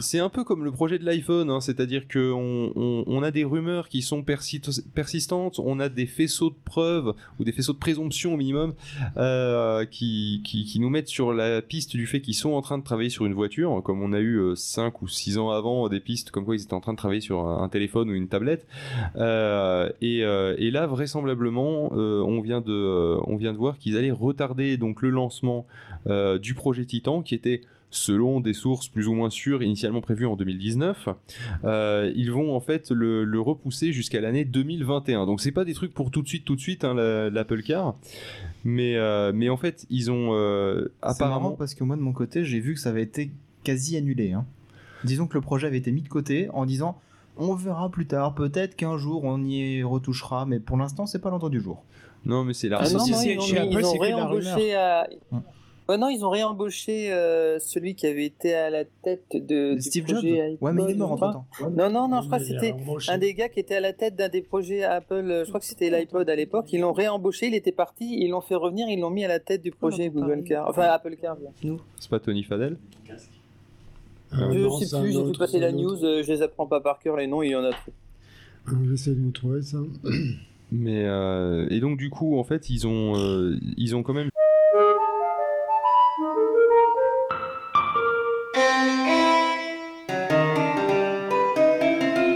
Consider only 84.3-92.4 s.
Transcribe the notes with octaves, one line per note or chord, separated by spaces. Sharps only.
D#5
G#4
A5
F5
D5
A5
B5
D#4
A4
A#4
A#5
C5
E6
D6
A#4
C4
E4
F#3
D#3
D4
G3
G3
B4
D#4
E4
C4
F4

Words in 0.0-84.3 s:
C'est un peu comme le projet de l'iPhone, hein, c'est-à-dire que on, on, a des rumeurs qui sont persi- persistantes, on a des faisceaux de preuves ou des faisceaux de présomption au minimum euh, qui, qui, qui nous mettent sur la piste du fait qu'ils sont en train de travailler sur une voiture, comme on a eu 5 ou 6 ans avant des pistes comme quoi ils étaient en train de travailler sur un téléphone ou une tablette. Euh, et, euh, et là, vraisemblablement, euh, on vient de, euh, on vient de voir qu'ils allaient retarder donc le lancement euh, du projet Titan, qui était selon des sources plus ou moins sûres, initialement prévues en 2019. Euh, ils vont en fait le, le repousser jusqu'à l'année 2021. Donc c'est pas des trucs pour tout de suite, tout de suite, hein, la- l'Apple Car. Mais, euh, mais en fait, ils ont euh, apparemment... parce que moi, de mon côté, j'ai vu que ça avait été quasi annulé. Hein. Disons que le projet avait été mis de côté en disant on verra plus tard, peut-être qu'un jour on y retouchera, mais pour l'instant, c'est pas l'ordre du jour. Non, mais c'est la Ah, non, c'est- non, ils ont, ils réembauché à... Ouais, non, ils ont réembauché euh, celui qui avait été à la tête de, du Steve Jobs Ouais, mais il est mort entre temps. Non, non, non, je crois que c'était un des gars qui était à la tête d'un des projets Apple. Je crois que c'était l'iPod à l'époque. Ils l'ont réembauché, il était parti, ils l'ont fait revenir, ils l'ont mis à la tête du projet Google. Car. Enfin, Apple Car. Nous. C'est pas Tony Fadel Euh, je non, sais plus, j'ai vu passer la news, euh, je les apprends pas par cœur, les noms, il y en a trop. Euh, J'essaie de vous trouver ça. Mais euh, et donc du coup en fait ils ont euh, ils ont quand même